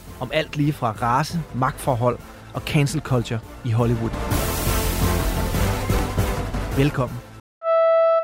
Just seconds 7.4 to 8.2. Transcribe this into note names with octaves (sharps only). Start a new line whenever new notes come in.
E5